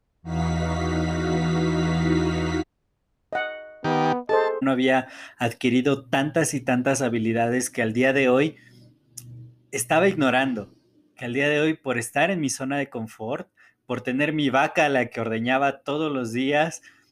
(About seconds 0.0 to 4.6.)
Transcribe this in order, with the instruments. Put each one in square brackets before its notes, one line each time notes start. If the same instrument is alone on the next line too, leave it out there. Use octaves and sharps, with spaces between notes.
[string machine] E2 E3 D#4 F#4 F5 B6
[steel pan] D#5 F#5
[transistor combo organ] D#3 G4 [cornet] B3
[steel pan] G#4 A4 C5 [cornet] D#5 [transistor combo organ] A5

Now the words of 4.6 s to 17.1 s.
no había adquirido tantas y tantas habilidades que al día de hoy estaba ignorando, que al día de hoy por estar en mi zona de confort, por tener mi vaca a la que ordeñaba todos los días,